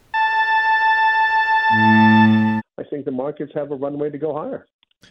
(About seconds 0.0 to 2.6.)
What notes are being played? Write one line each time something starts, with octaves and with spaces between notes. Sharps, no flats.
A5
A2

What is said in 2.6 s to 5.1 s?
I think the markets have a runway to go higher.